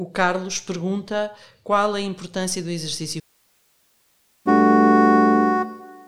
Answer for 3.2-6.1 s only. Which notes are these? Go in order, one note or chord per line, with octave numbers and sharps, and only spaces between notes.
G2 A3 F#4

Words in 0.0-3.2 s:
o Carlos pergunta qual a importância do exercício